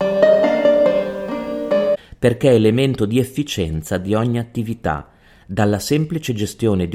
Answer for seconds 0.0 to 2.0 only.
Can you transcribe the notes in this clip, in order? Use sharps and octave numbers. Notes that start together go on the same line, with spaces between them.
G3 D5
D#5
A#3 D4 F5
D5
G3 C5
A#3 D4
G#3 D5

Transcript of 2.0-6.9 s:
perché è elemento di efficienza di ogni attività, dalla semplice gestione di